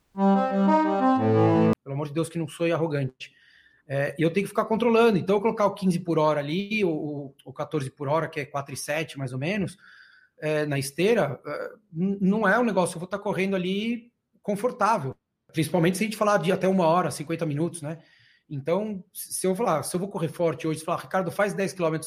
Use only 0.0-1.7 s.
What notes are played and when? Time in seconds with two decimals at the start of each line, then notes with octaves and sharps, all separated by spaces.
0.17 G3
0.34 C4
0.50 G3
0.67 D#4
0.83 G3
1.00 C4
1.17 A2
1.34 E3
1.51 A2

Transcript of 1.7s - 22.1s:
Pelo amor de Deus, que não sou arrogante. É, eu tenho que ficar controlando. Então, eu colocar o 15 por hora ali, o, o 14 por hora, que é 4,7 mais ou menos, é, na esteira, é, não é um negócio. Eu vou estar correndo ali confortável. Principalmente se a gente falar de até uma hora, 50 minutos, né? Então, se eu falar, se eu vou correr forte hoje, falar, Ricardo, faz 10 km